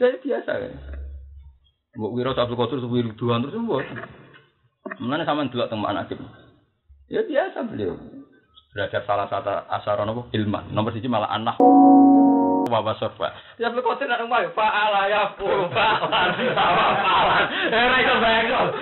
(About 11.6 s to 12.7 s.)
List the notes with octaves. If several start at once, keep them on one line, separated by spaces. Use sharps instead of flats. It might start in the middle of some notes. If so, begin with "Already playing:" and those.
Already playing: E3 B3 C#4 D#4
C#3
F#2
F#2
D#3 A#3
F#2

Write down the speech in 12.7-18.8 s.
wa wasofa. Ya kok tenan rumah ya fa'ala ya fa'ala fa'ala. Eh ra iso bayang kok.